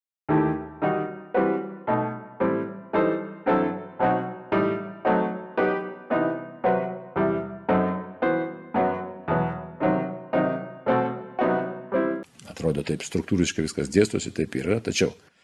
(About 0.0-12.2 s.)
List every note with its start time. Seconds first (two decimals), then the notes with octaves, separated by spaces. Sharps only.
0.29 D#2 D#3 A3 E4 G4
0.82 D#3 G3 D#4 F#4
1.34 E3 G3 C4 F#4 B4
1.87 B2 A3 D#4
2.40 A2 G3 C4 E4
2.93 E3 G3 D#4 A4 C5
3.46 G2 F#3 C4 E4 A4
3.99 B2 F#3 C4 D#4 F#4
4.52 A2 G3 D#4
5.05 F#3 A3 C4 D#4 F#4
5.57 F#3 B3 D#4 G4 B4
6.10 C3 E3 B3 D#4
6.64 C3 F#3 C4 F#4 B4
7.16 E2 C3 E3 G3
7.69 F#2 F#3 C4 D#4 A4
8.22 E3 B3 F#4 C5
8.74 F#2 F#3 B3 F#4
9.28 E2 B2 F#3 B3
9.80 C3 D#3 F#3 C4
10.33 C3 D#3 F#3 C4 D#4
10.86 B2 A3 C4 F#4 A4
11.39 C3 F#3 B3 D#4 F#4
11.92 G3 C4 E4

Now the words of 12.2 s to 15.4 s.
atrodo taip struktūriškai viskas dėstosi, taip yra, tačiau